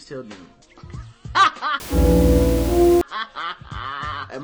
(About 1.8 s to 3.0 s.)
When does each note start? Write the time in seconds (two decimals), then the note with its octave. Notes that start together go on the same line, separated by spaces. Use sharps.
1.90 A#1 D#2 C#4 D4 E4 B4
2.67 F4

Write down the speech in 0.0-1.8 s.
till noon.